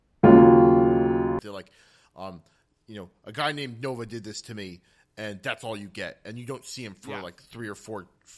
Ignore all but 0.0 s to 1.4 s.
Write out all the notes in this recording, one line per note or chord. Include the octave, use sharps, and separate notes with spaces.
D#2 C#3 F#3 F4